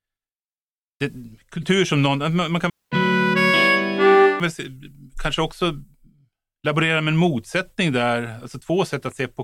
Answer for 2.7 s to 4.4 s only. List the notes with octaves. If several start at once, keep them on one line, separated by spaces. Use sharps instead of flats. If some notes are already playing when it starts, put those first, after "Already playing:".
D2 F#3 B4
C#5
G3 B3 E4
D4 G4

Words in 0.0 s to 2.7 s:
det, kultur som någon, man, man kan